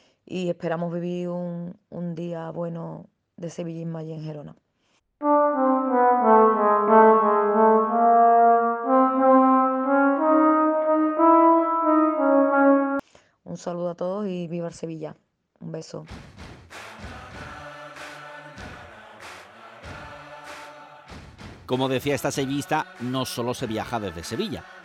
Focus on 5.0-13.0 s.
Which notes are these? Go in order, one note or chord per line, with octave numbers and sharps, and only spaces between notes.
D4
C4
B3
A3
G#3
A3
G#3
A3
A#3
C4
C4
C#4
D#4
D#4
E4
D#4
C#4
C#4